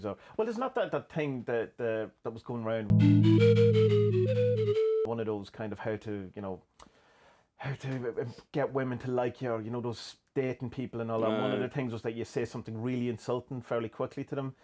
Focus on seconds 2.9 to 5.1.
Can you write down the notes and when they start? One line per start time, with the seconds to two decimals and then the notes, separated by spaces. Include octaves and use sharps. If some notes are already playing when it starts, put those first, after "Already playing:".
Already playing: A2 E3 G#3
3.01 D4
3.23 E4
3.39 A#4
3.56 A#4
3.73 A4
3.89 G#4
4.12 F#4
4.27 C5
4.35 B4
4.56 A4
4.66 G#4
4.74 A4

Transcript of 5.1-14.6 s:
One of those kind of how to you know how to uh, get women to like you, or you know those dating people and all that. One of the things was that you say something really insulting fairly quickly to them,